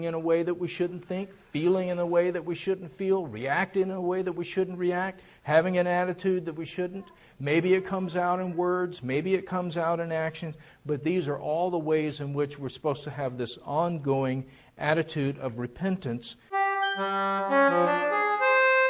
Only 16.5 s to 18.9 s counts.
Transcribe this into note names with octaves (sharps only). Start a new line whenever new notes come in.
G4
G6
G3
C#4
F3
D4
G#4
C5